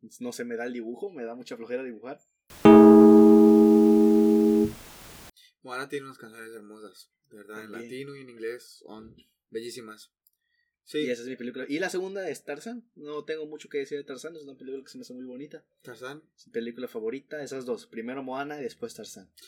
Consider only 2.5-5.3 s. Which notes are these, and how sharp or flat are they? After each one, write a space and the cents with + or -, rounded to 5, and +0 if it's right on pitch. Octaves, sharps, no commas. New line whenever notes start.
A3 +0 E4 -45 G#4 -15